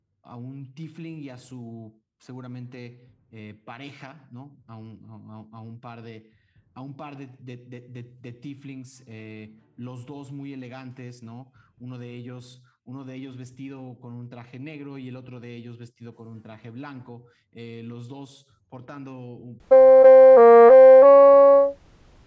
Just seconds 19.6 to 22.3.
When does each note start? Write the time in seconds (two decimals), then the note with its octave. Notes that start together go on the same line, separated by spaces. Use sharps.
19.71 C4
20.04 C4
20.37 A#3
20.69 C4
21.03 C#4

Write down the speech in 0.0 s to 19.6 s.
un tiefling y a su seguramente pareja, ¿no? A un, a, un, par de a un par de, de, eh, los dos muy elegantes, ¿no? Uno de ellos, uno de ellos vestido con un traje negro y el otro de ellos vestido con un traje blanco, eh, los dos portando